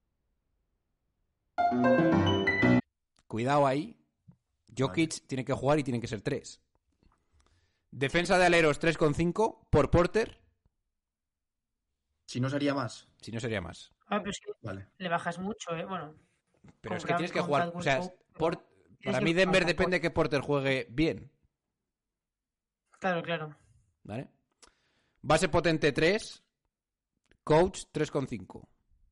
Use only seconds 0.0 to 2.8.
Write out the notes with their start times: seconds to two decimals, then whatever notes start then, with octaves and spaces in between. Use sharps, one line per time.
1.58 F5
1.71 B2
1.84 C5
1.98 E3
2.12 G2
2.26 F#7
2.47 B6
2.62 B1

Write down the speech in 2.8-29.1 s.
Cuidado ahí. Jokic tiene que jugar y tiene que ser 3. Defensa de aleros 3,5 por Porter. Si no sería más. Si no sería más. Ah, pero sí, Vale. le bajas mucho, ¿eh? Bueno, Pero es que tienes que jugar. O sea, tienes para mí Denver depende que Porter juegue bien. claro, claro. ¿Vale? Base potente 3. Coach 3,5.